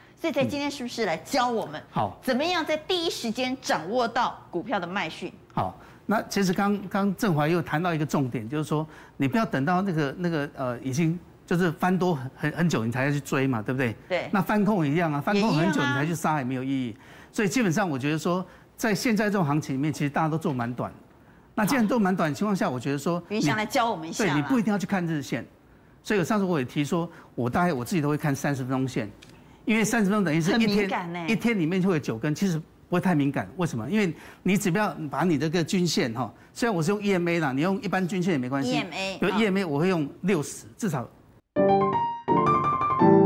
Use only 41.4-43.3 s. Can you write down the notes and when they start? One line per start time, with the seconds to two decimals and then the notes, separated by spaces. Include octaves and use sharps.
41.56 D3 G3 D5
41.69 G5
41.81 C6
41.93 A#5
42.28 D3 F3 A3 A#5
42.37 C6
42.46 D6
42.54 C6
42.64 D6
42.73 C6
42.81 D6
42.90 C6
42.99 A2 E3 G3 A5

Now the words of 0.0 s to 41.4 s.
所以在今天是不是来教我们好，怎么样在第一时间掌握到股票的脉讯？好，那其实刚刚振华又谈到一个重点，就是说你不要等到那个那个呃已经就是翻多很很久你才要去追嘛，对不对？对。那翻空一样啊，翻空很久你才去杀也没有意义。所以基本上我觉得说，在现在这种行情里面，其实大家都做蛮短。那既然做蛮短的情况下，我觉得说，云翔来教我们一下。对，你不一定要去看日线。所以我上次我也提说，我大概我自己都会看三十分钟线。因为三十分钟等于是一天，一天里面就会有九根，其实不会太敏感。为什么？因为你只要把你这个均线哈，虽然我是用 EMA 啦，你用一般均线也没关系。EMA，有 EMA 我会用六十，至少